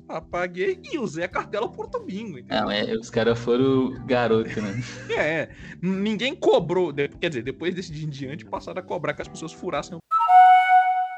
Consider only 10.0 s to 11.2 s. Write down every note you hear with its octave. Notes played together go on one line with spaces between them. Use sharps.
E6
A#5
F#5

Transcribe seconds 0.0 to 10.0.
Apaguei e usei a cartela Porto Bingo. Não, é, os caras foram garoto, né? é, ninguém cobrou. Quer dizer, depois desse dia em diante passaram a cobrar que as pessoas furassem o